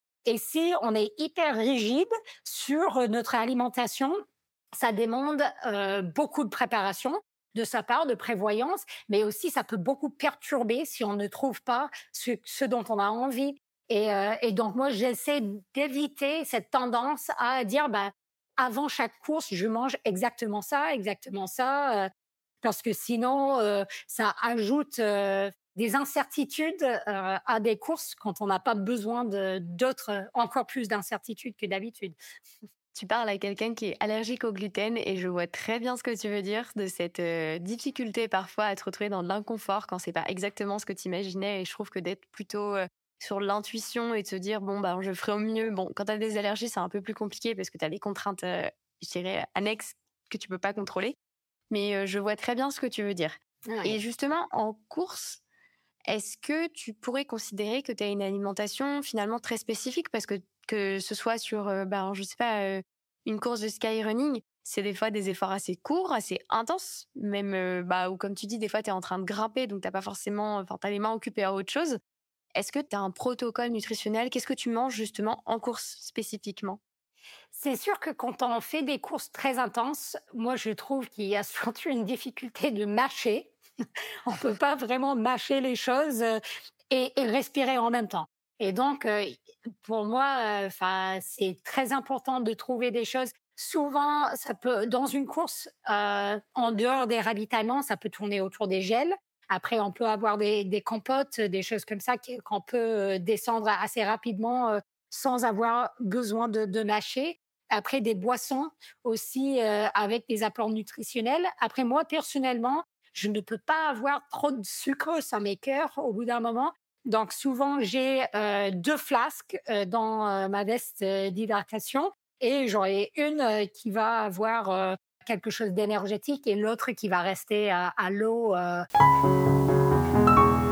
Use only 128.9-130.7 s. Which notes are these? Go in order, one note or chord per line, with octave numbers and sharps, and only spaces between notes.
G#5
C#2 B5
C#3 F#3
C#2
C#3 F#3
E2
B2 G#3
E6
E2 C#6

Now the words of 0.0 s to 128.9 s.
Et si on est hyper rigide sur notre alimentation, ça demande euh, beaucoup de préparation de sa part, de prévoyance, mais aussi ça peut beaucoup perturber si on ne trouve pas ce, ce dont on a envie. Et, et donc moi, j'essaie d'éviter cette tendance à dire, bah, avant chaque course, je mange exactement ça, exactement ça, euh, parce que sinon, euh, ça ajoute euh, des incertitudes à des courses quand on n'a pas besoin de d'autres, encore plus d'incertitudes que d'habitude. Tu parles à quelqu'un qui est allergique au gluten et je vois très bien ce que tu veux dire de cette difficulté parfois à te retrouver dans l'inconfort quand c'est pas exactement ce que tu imaginais et je trouve que d'être plutôt sur l'intuition et de se dire bon bah je ferai au mieux. Bon, quand tu as des allergies, c'est un peu plus compliqué parce que tu as des contraintes euh, je dirais annexes que tu peux pas contrôler. Mais euh, je vois très bien ce que tu veux dire. Et justement en course, est-ce que tu pourrais considérer que tu as une alimentation finalement très spécifique parce que que ce soit sur euh, bah je sais pas une course de skyrunning, c'est des fois des efforts assez courts, assez intenses, même bah ou comme tu dis des fois tu es en train de grimper donc t'as pas forcément enfin tu as les mains occupées à autre chose. Est-ce que tu as un protocole nutritionnel? Qu'est-ce que tu manges justement en course spécifiquement? C'est sûr que quand on fait des courses très intenses, moi je trouve qu'il y a surtout une difficulté de mâcher. on peut pas vraiment mâcher les choses euh, et, respirer en même temps. Et donc euh, pour moi, euh, enfin c'est très important de trouver des choses. Souvent, ça peut dans une course en dehors des ravitaillements, ça peut tourner autour des gels. Après, on peut avoir des, des compotes, des choses comme ça qu'on peut euh, descendre assez rapidement euh, sans avoir besoin de, de mâcher. Après, des boissons aussi euh, avec des apports nutritionnels. Après, moi, personnellement, je ne peux pas avoir trop de sucre, ça m'écœure au bout d'un moment. Donc, souvent, j'ai deux flasques dans ma veste d'hydratation et j'en ai une qui va avoir quelque chose d'énergétique et l'autre qui va rester à, l'eau